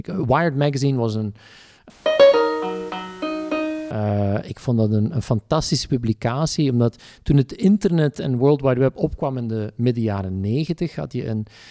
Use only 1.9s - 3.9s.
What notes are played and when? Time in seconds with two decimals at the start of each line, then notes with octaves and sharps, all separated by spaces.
2.06 D#5
2.19 C#5
2.33 D#4 A#4
2.62 F#3
2.92 F#3
3.22 D#4
3.51 D#4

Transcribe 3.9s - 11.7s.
ik vond dat een, een, fantastische publicatie, omdat toen het internet en World Wide Web opkwam in de midden jaren negentig, had je een,